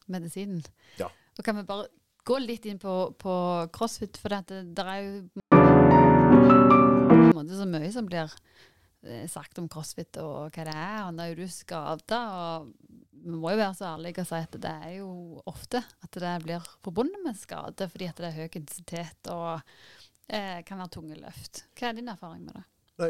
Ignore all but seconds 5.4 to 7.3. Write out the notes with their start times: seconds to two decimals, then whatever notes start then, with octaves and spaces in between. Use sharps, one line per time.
5.52 E2 C#3 F#3 B3 D4 D6
5.91 A#5
6.04 A#5
6.31 B2 G3 C#4
6.50 E6
6.70 D6
7.10 E3 A#3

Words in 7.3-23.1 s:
en måte så mye som blir sagt om crossfit og hva det er. Og nå er du skada, og vi må jo være så ærlige og si at det er jo ofte at det blir forbundet med skade, fordi at det er høy intensitet og eh, kan være tunge løft. Hva er din erfaring med det? Nei,